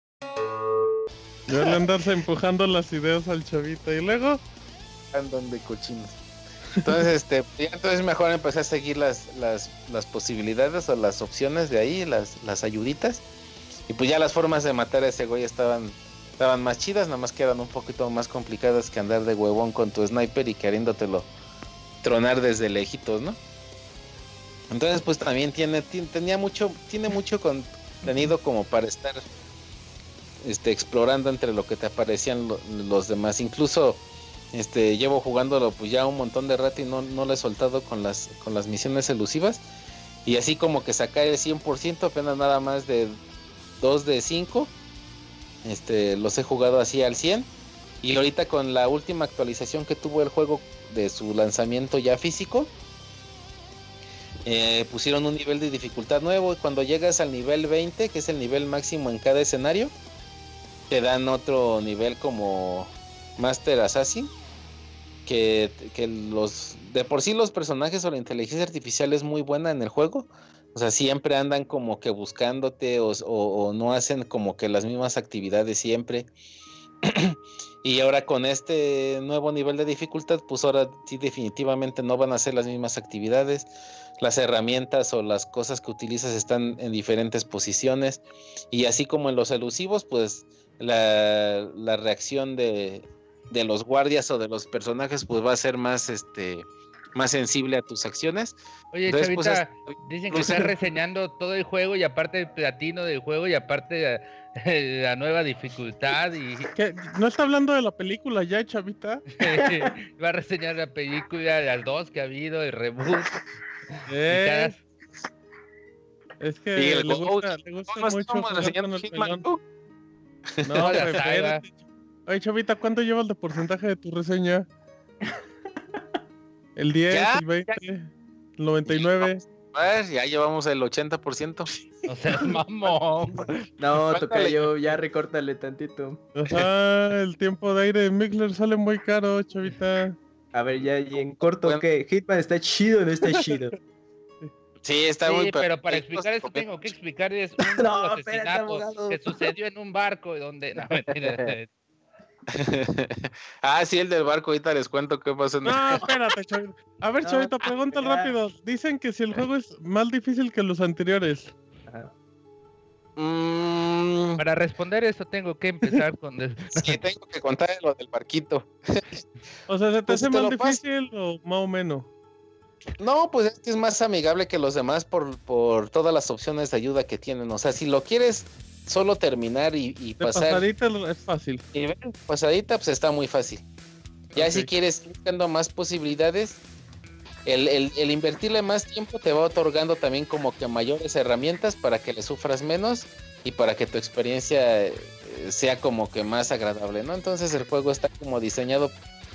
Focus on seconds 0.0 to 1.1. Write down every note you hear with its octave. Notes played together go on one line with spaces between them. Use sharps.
C#4
A2